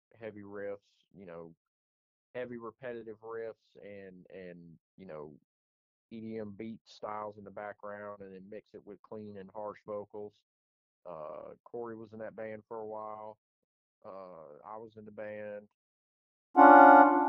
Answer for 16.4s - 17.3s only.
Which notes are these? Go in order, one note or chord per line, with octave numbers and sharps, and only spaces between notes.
C#4 D4 F4 F#5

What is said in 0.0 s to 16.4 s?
heavy riffs, you know, heavy repetitive riffs, and and you know, EDM beat styles in the background, and then mix it with clean and harsh vocals. Uh, Corey was in that band for a while. Uh, I was in the band